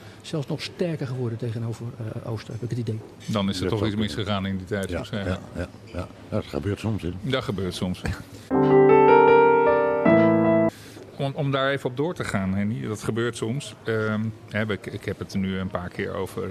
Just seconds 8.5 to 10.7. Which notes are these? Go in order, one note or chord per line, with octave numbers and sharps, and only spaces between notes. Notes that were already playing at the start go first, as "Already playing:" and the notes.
D3 G3 C4
G4
A4
A#4
A#4
D5
A2 E3 A#3 E4 E5
E5